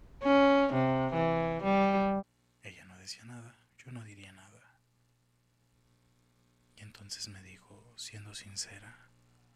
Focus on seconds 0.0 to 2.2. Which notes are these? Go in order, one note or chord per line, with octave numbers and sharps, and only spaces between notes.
C#4
C3
E3
G3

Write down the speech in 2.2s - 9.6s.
ella no decía nada, yo no diría nada. Y entonces me dijo, siendo sincera,